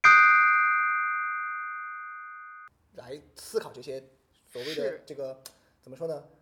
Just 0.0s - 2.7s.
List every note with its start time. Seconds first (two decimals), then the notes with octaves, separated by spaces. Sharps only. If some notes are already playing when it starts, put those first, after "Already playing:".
0.04 D#6 F#6 G6 C7 D7